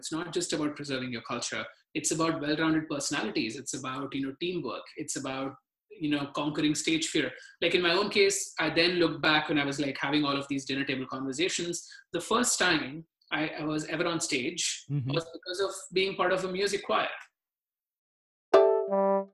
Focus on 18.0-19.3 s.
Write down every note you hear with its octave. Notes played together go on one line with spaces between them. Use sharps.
G4 A4 D5 E5
G3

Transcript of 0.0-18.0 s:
It's not just about preserving your culture. It's about well-rounded personalities. It's about you know teamwork. It's about you know conquering stage fear like in my own case i then look back when i was like having all of these dinner table conversations the first time i, I was ever on stage mm-hmm. was because of being part of a music choir